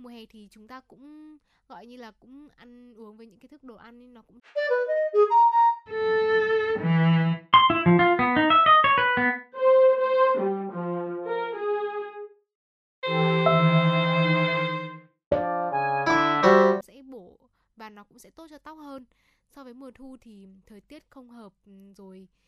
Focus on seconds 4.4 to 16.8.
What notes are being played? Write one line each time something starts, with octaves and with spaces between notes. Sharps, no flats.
D5
B4
D#5
G#4
A#5
A#5
A4
E3
C6
E4
F3
F4
B3
D#4
E5
D#5
C#5
B4
B3
C5
C5
G3
F3
A#4
G#4
E3 G4 A4 C5
D#3 E3 E5
F3 D5
C#3 G#5
D3 E4 E5 D6
G3 F#4 C5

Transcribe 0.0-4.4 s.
mùa hè thì chúng ta cũng gọi như là cũng ăn uống với những cái thức đồ ăn nên nó cũng